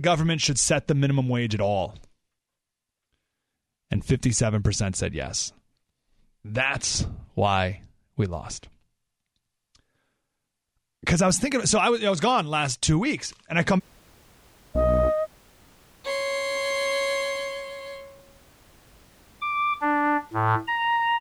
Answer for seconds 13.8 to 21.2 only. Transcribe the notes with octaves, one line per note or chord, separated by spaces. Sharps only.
B1 D#5
C#5 C6
D6
D4
A2
A#5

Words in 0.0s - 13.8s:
government should set the minimum wage at all? And 57% said yes. That's why we lost. Because I was thinking, so I was, I was gone last two weeks, and I come